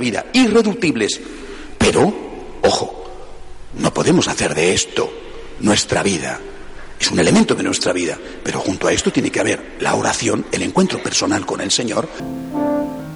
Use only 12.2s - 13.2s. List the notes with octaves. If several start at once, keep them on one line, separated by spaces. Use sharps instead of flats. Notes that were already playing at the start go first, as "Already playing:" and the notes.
Already playing: C3 E3 A3 C4 F4
C3 E3 A3 C4 D4 F4
D#3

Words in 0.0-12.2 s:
vida, irreductibles. Pero, ojo, no podemos hacer de esto nuestra vida. Es un elemento de nuestra vida, pero junto a esto tiene que haber la oración, el encuentro personal con el Señor